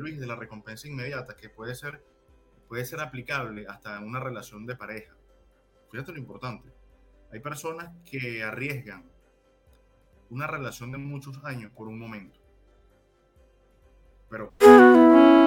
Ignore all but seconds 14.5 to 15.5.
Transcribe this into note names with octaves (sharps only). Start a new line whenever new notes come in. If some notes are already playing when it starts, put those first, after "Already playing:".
B3 G#4
F#4
E4
C#4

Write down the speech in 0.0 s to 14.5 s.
Luis, de la recompensa inmediata, que puede ser, puede ser aplicable hasta en una relación de pareja. Fíjate lo importante. Hay personas que arriesgan una relación de muchos años por un momento pero